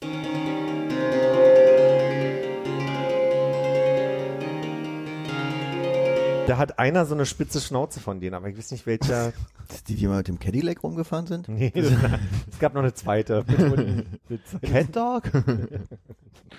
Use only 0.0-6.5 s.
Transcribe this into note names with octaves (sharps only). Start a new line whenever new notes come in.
D#3 C#4
C#4
D#3 C#4
C#4
G3 C#4
A#3
C3 C4
C#4
C3 D#4
C#4
F3 C4
C#4
A#3 G4
G#4
C#3 C5
C5
C#3
G4
G3
A#3
C#3 F4
G4
G#3
C4
G#3
C#3
C#3 C5
C5
C#3 C#5
D#5
G3
A#3
D#3 D#5
A#3
A#3
D#3
C#3 D#5 F5
G5
C#3 F5
C#5
F3
D#5
A#3 A#4
A#4
C#3 C#4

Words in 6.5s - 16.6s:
Da hat einer so eine spitze Schnauze von denen, aber ich weiß nicht welcher. Die, die mal mit dem Cadillac rumgefahren sind? nee, das, es gab noch eine zweite. Cat Dog?